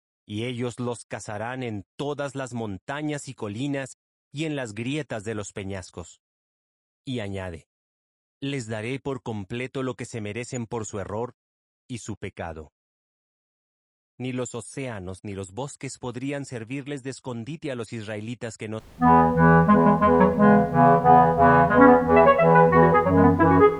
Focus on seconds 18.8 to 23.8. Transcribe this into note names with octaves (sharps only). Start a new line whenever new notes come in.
E2 E3 B3
E2 E3
E2 E3 G#3
G#3
E2 E3 G#3
F#3
E2 C#3 E3 G#3
E2 C#3 E3
E2 C#3 E3 B3
E2 C#3 E3
E2 E3 G#3
C#4
B3
E2 E3
E5
C#5
E2 E3 E5
B4
E2 E3 F#4
F#4
G#4
F#2 E3 F#3
G#3
B3
F#2 E3 E4
F#4
G#4